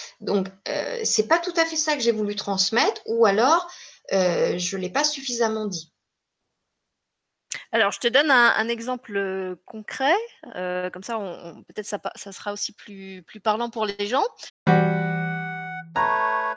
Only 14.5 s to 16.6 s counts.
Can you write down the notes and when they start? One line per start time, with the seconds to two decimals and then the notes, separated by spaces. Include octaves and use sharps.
14.67 E3 G3 F#4 F#5
15.96 A3 B4 C#5 A#5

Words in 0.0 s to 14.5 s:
Donc, euh, c'est pas tout à fait ça que j'ai voulu transmettre, ou alors euh, je l'ai pas suffisamment dit. Alors, je te donne un, exemple euh, concret, euh, comme ça, peut-être ça, ça, sera aussi plus, plus parlant pour les gens.